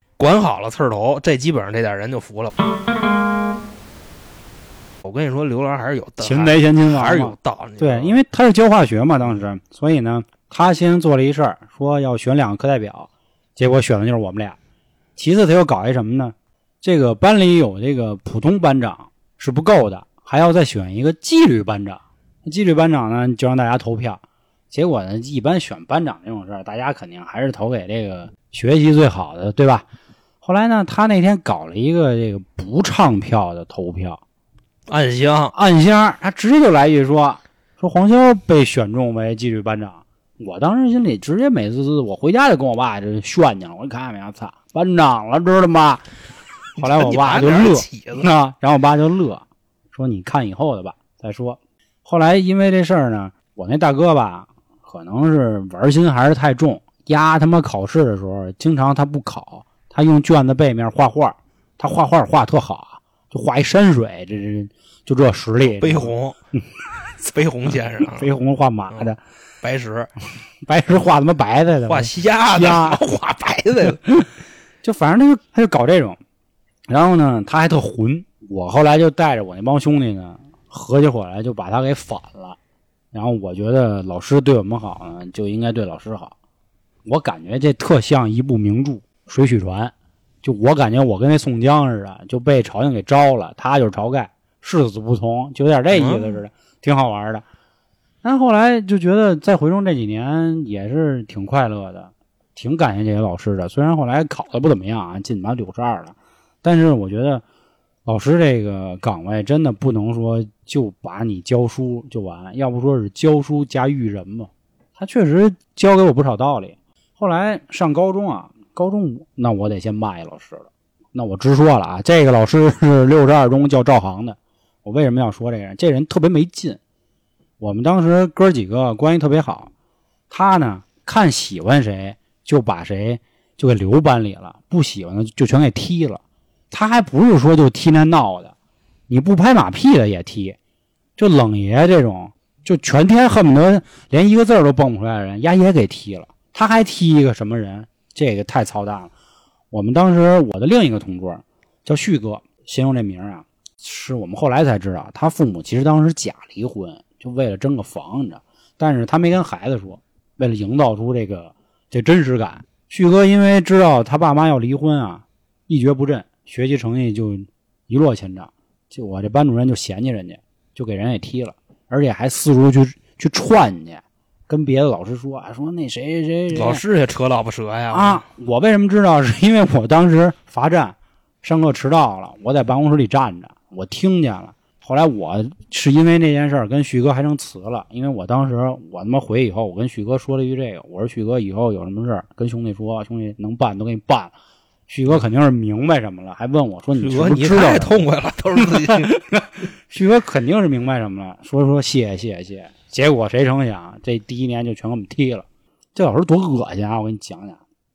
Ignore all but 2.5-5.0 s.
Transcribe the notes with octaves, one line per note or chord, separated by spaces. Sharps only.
G3 A3
A#3
A3
G#3 A#3